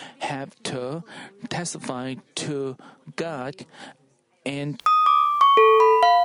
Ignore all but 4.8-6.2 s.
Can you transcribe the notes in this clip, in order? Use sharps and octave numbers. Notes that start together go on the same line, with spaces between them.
D#6
D6
C#6
A4
B5
F5